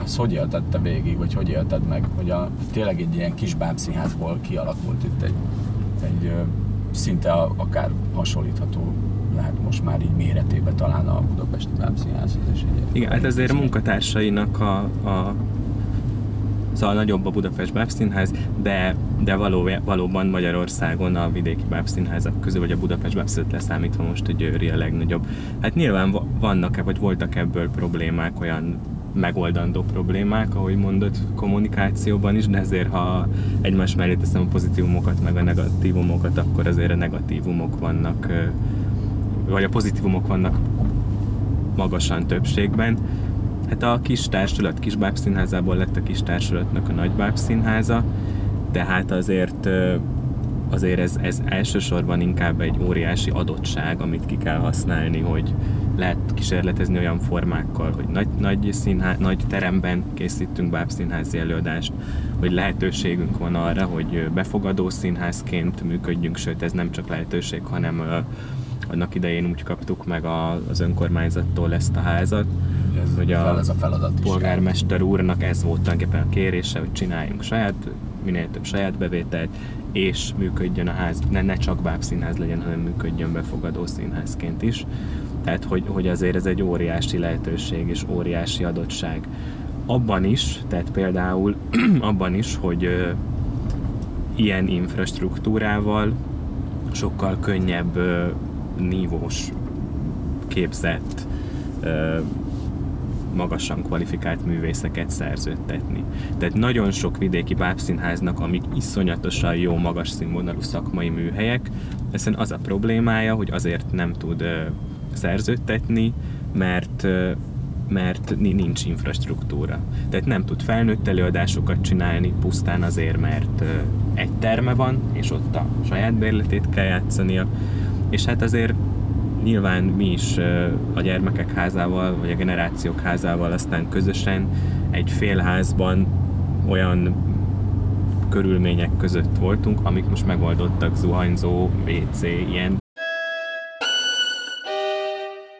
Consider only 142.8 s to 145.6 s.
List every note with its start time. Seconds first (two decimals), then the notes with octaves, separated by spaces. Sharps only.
142.97 E5 G#6
143.81 F#6
144.65 G4 D#5